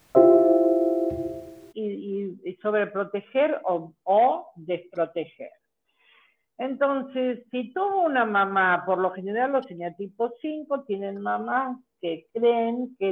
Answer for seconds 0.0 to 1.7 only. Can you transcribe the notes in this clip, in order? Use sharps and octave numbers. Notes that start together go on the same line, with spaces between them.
E4 F4 G4 C5 E5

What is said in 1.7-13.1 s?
y, sobreproteger o, desproteger. Entonces, si tuvo una mamá, por lo general los eneatipos 5 tienen mamás que creen que